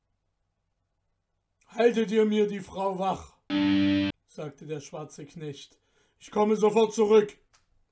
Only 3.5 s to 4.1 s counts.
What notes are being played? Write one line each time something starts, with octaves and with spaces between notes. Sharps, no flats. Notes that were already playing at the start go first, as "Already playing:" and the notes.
Already playing: G2 D4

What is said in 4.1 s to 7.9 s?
sagte der schwarze Knecht. Ich komme sofort zurück.